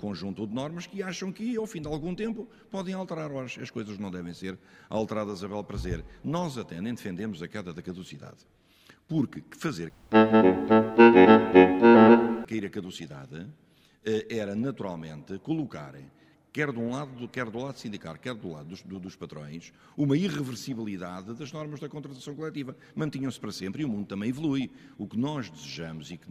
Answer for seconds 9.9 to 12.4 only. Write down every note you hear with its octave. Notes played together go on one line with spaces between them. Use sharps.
A2
A2
F#2
A2
A#2
F#2
A2
F#2
A#2
A2
A#2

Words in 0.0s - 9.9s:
conjunto de normas que acham que, ao fim de algum tempo, podem alterar. As coisas não devem ser alteradas a bel prazer. Nós até nem defendemos a queda da caducidade. Porque fazer